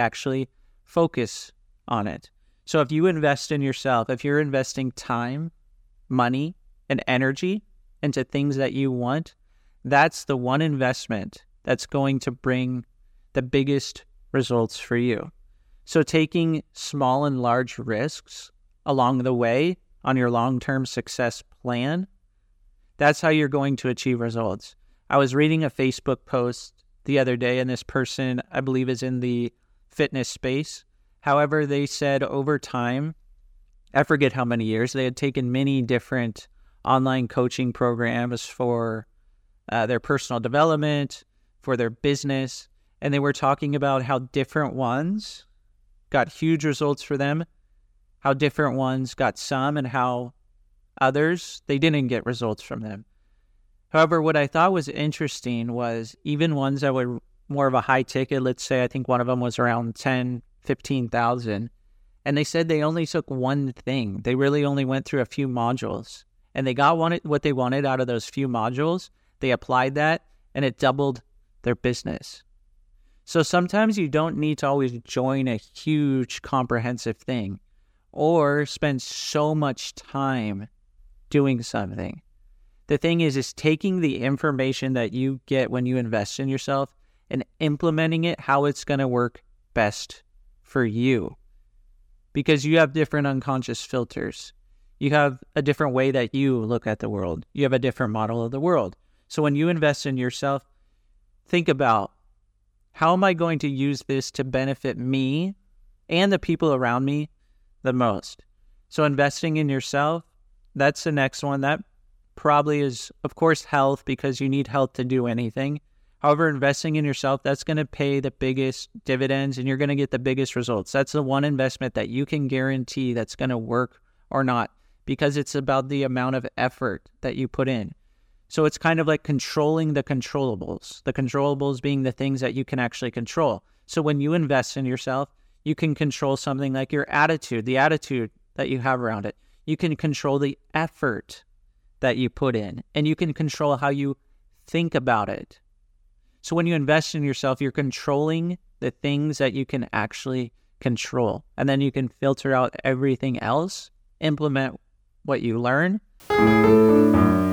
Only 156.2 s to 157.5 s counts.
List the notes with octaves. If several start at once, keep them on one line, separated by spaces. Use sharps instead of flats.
G#4
A2
G#4
A2 A4
D4
F#2